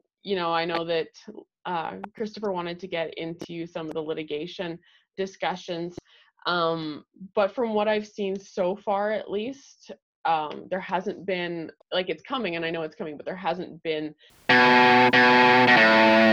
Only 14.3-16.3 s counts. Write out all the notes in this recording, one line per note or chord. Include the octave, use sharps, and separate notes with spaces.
B2
B2
B2
A2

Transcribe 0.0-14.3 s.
you know i know that uh, Christopher wanted to get into some of the litigation discussions. Um, but from what I've seen so far, at least, um, there hasn't been, like, it's coming, and I know it's coming, but there hasn't been